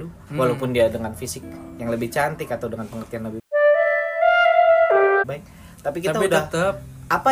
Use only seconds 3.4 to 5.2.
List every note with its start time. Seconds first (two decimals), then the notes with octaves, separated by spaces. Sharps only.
3.52 D5
3.74 E5
4.21 F5
4.45 E5
4.67 E5
4.90 G4